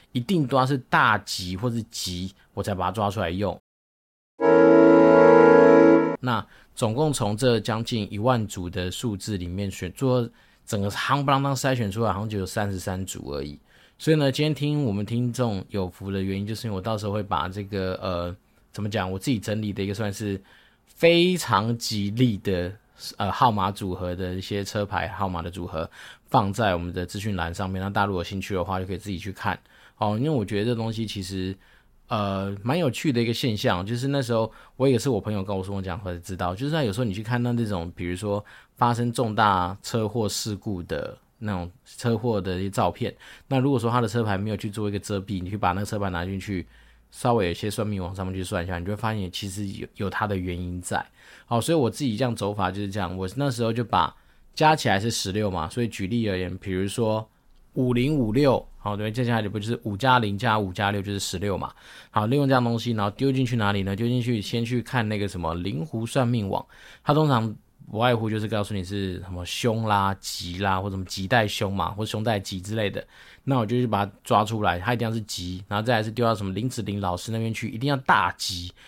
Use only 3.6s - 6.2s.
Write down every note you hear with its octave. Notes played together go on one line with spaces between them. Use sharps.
E2 A3 C#4 E4 A#4 C#5